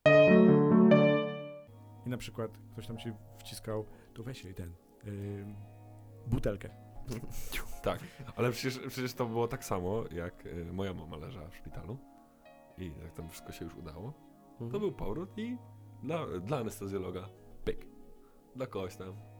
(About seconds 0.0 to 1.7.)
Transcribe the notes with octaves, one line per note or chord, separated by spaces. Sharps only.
D3 D#5
F#3 A3
D3
F#3 A3
D3 D5